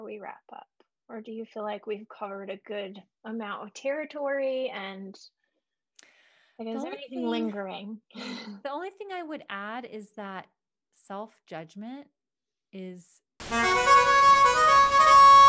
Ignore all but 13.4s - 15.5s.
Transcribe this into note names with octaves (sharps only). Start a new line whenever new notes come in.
A#3
F#4
B4
C#5
B4
C#5
C#5
C#5
B4
D#5
C#5
C#5
D#5
C#5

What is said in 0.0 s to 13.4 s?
we wrap up? Or do you feel like we've covered a good amount of territory and like, is there anything thing, lingering? the only thing I would add is that self judgment is